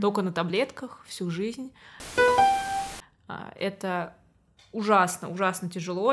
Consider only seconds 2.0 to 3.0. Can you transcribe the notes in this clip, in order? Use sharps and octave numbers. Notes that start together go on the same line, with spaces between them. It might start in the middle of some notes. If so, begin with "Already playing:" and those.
B4
B5
G5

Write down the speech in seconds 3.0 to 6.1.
А, Это ужасно, ужасно тяжело.